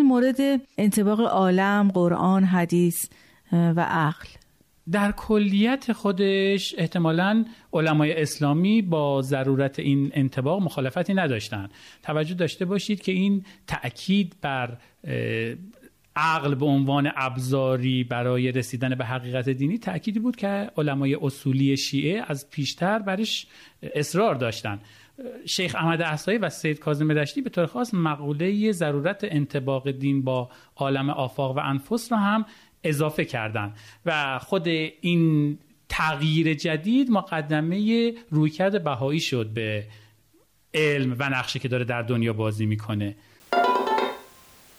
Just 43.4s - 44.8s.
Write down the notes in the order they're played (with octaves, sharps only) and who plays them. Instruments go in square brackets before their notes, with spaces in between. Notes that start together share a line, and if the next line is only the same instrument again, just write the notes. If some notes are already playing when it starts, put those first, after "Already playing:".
[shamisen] F5
B4
C5
A4
C5